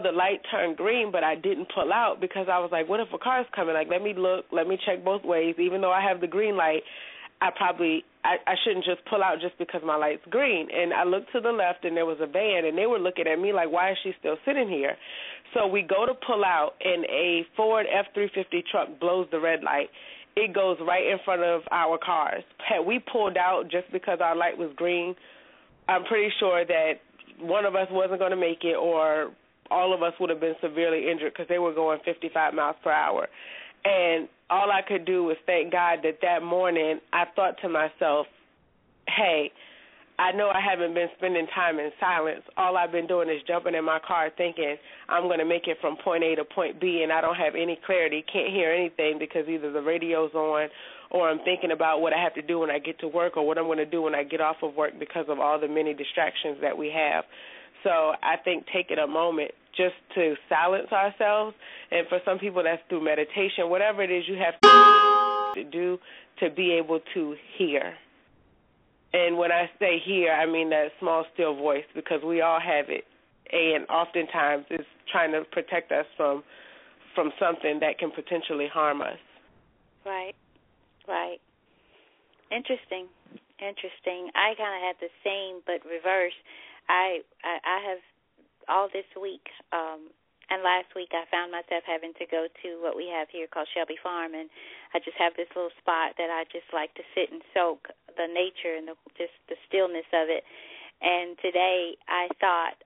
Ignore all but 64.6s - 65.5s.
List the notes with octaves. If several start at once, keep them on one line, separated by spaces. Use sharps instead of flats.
G#4 C5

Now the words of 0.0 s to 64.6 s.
the light turned green, but I didn't pull out because I was like, what if a car's coming? Like, let me look, let me check both ways. Even though I have the green light, I probably I, I shouldn't just pull out just because my light's green. And I looked to the left and there was a van and they were looking at me like, why is she still sitting here? So we go to pull out and a Ford F-350 truck blows the red light. It goes right in front of our cars. Had we pulled out just because our light was green, I'm pretty sure that one of us wasn't going to make it or all of us would have been severely injured because they were going 55 miles per hour. And all I could do was thank God that that morning I thought to myself, hey, I know I haven't been spending time in silence. All I've been doing is jumping in my car thinking I'm going to make it from point A to point B and I don't have any clarity, can't hear anything because either the radio's on or I'm thinking about what I have to do when I get to work or what I'm going to do when I get off of work because of all the many distractions that we have. So I think taking a moment just to silence ourselves, and for some people that's through meditation, whatever it is you have